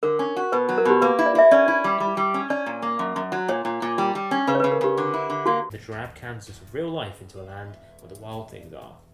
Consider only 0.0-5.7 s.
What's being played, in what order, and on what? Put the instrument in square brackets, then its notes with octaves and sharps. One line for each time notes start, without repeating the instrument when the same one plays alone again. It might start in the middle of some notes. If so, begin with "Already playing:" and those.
[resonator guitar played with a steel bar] D3 [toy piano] A#4
[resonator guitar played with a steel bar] C#4
F#4
[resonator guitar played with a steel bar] B2 [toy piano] B4
[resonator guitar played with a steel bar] F#3
[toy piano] A#4
[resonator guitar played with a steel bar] B2 [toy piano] G4
[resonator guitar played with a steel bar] A#3 [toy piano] B4
[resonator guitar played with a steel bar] E4
[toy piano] D5
[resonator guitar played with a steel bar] E4 [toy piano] E5
[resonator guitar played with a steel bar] C#4 [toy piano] D5
[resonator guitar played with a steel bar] E4
G3
G3
G3
C#4
[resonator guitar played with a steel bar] C#4 [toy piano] D5
[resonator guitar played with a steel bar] A#2
A#3
F#2
F#2
F#3
[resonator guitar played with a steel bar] A#2 [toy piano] C#5
[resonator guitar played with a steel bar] A#2
A#2
G3
G3
C#4
[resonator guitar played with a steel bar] C#3 [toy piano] B4
[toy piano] C#5
[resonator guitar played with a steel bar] C#3 [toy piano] B4
[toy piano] A#4
[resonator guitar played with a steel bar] C#3 [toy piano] G4
[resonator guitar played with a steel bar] D3
E4
D3
[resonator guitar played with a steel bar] A#3 [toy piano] F#4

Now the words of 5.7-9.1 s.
the drab Kansas of real life into a land where the wild things are.